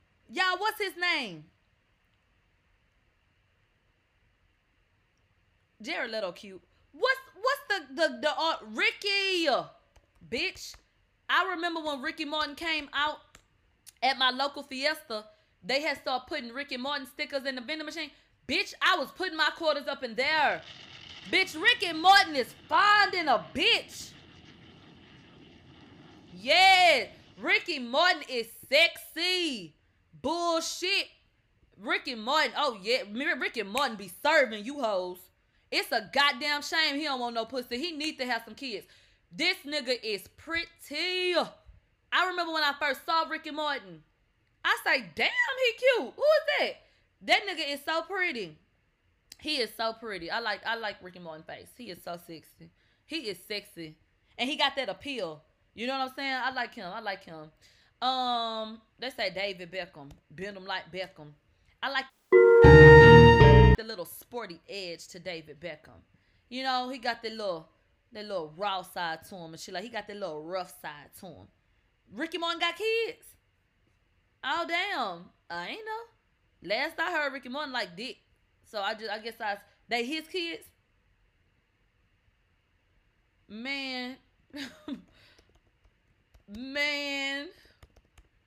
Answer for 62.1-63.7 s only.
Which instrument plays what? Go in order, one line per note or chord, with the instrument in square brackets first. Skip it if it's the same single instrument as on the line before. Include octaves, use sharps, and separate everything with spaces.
[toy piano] F#4 [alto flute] A#4
[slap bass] D2 C3 D#3 [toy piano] D4 D#4 C5 [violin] A#5
[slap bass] D#2 A#2
[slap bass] B1 C#3 [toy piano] A4 D5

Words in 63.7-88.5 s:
the little sporty edge to David Beckham. You know, he got the little that little raw side to him and shit. Like he got that little rough side to him. Ricky Martin got kids. Oh damn. I ain't know. Last I heard Ricky Martin like dick. So I just I guess I they his kids. Man. Man.